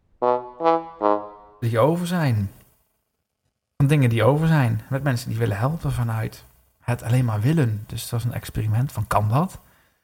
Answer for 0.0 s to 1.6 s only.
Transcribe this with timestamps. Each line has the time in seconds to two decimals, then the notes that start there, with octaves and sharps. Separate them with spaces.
0.22 B2
0.62 E3
1.01 G#2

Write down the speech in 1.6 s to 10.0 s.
die over zijn. Van dingen die over zijn. Met mensen die willen helpen vanuit het alleen maar willen. Dus dat was een experiment van, kan dat?